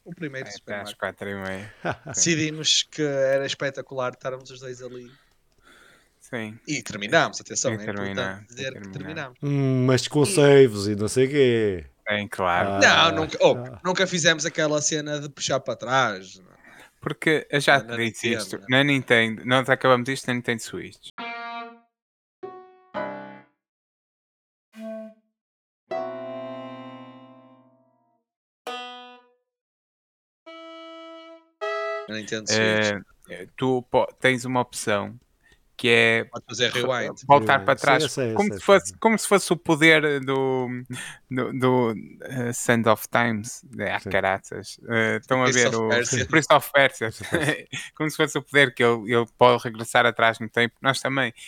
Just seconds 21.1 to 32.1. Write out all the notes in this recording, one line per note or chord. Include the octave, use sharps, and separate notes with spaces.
A#3
F#4
C2 D4 D#5 B5 F#6
A3
B2 A#3 C4 D#4 E4 F#4 E5
B3
E4
G#4 E5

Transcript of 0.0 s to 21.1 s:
O primeiro é, Super Mario. quatro e meia. Decidimos que era espetacular estarmos os dois ali. Sim. E terminámos, atenção, é importante dizer que terminámos. Hum, mas com e... saves e não sei o quê. Bem, claro. Ah, não, nunca, oh, nunca fizemos aquela cena de puxar para trás. Porque eu já te disse isto, na Nintendo, nós acabamos isto na Nintendo Switch.